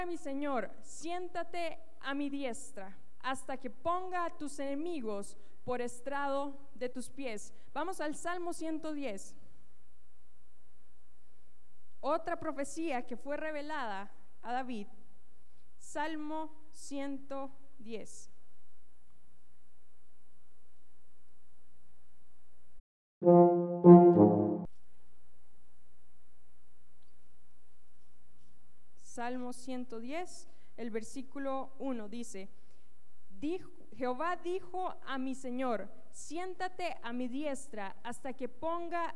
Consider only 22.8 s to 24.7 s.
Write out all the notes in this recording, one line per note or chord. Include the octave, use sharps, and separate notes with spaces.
F3
F3
G#2